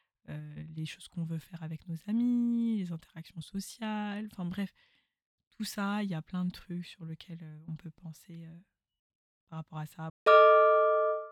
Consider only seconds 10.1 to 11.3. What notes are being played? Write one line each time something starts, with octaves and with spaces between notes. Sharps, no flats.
A4 D#5 D6 F6